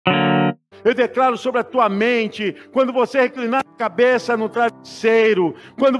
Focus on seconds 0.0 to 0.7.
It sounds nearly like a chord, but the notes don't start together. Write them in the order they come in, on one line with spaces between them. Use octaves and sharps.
F#3 D3 A#3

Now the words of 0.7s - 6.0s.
eu declaro sobre a tua mente, quando você reclinar a cabeça no travesseiro, quando